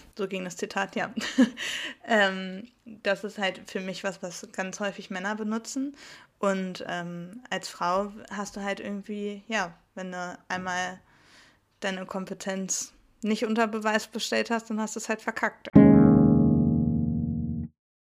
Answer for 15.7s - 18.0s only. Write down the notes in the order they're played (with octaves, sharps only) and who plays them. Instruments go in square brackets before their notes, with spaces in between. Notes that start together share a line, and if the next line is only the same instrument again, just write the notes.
[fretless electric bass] F1 D#2 G#3 C#4